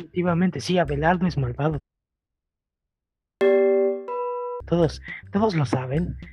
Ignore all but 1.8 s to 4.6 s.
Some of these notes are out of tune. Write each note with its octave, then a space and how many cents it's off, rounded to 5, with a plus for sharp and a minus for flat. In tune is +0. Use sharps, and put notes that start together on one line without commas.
B3 -15 G4 -5 D5 -15
B4 -20 B5 +0